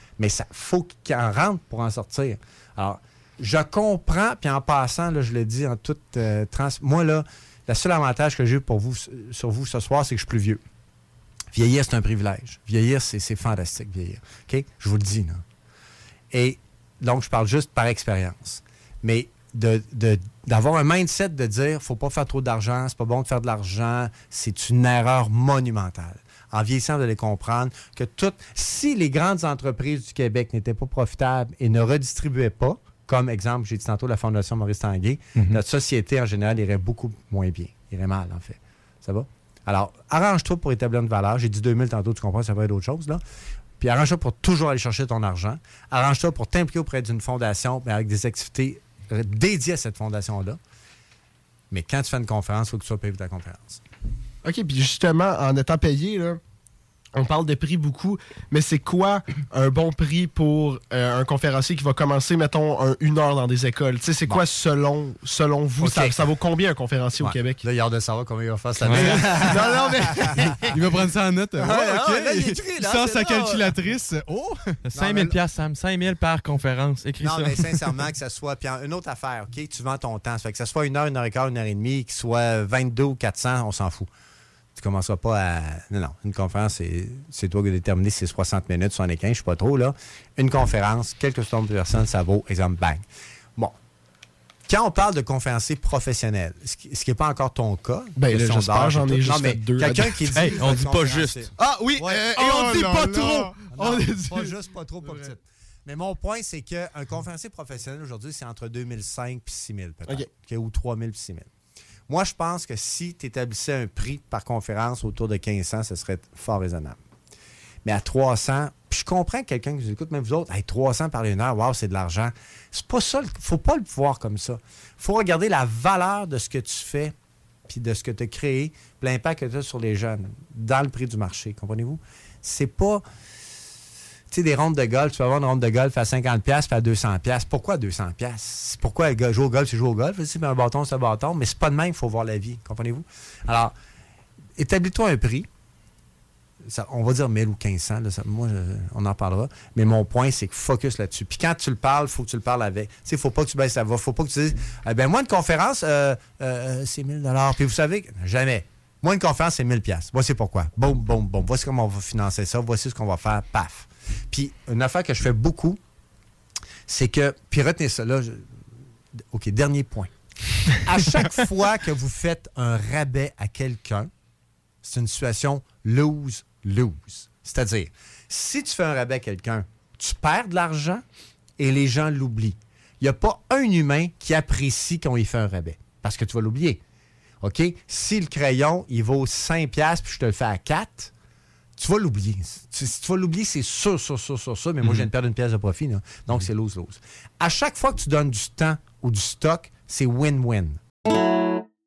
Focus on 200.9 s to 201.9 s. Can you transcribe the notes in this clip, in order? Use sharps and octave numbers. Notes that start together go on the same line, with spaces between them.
F#3 A3 E4